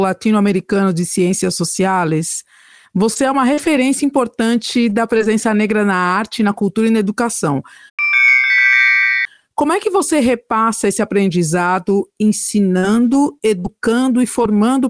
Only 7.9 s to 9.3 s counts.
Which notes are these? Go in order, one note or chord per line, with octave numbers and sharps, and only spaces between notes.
D6 D7
G6 C#7
G6 C7
G6
B6
G6
G6 A#6
G6
G6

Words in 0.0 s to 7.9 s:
Latino-Americano de Ciências Sociais, você é uma referência importante da presença negra na arte, na cultura e na educação.